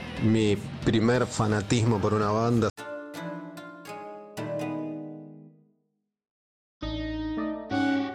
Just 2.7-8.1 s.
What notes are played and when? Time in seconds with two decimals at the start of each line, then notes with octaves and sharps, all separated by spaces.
2.77 D4 F4 A4
3.14 E3 F3 D4 E4
3.57 F4
3.85 G#3 G#4 C#5
4.37 A#2 D#3 G3 A3 E4
4.59 G#3 B3
6.82 A1 D4 D#4 D#5
7.37 A3 D5 D#5
7.71 G#2 C#4 F#4 G4 F#5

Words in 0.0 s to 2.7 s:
Mi primer fanatismo por una banda